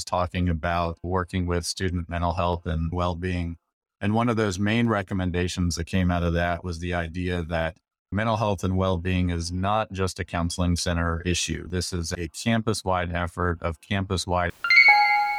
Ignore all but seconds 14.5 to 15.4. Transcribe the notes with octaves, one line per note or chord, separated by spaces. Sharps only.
F6
C7
C#7
C7
G#5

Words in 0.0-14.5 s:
talking about working with student mental health and well-being. And one of those main recommendations that came out of that was the idea that mental health and well-being is not just a counseling center issue. This is a campus-wide effort of campus-wide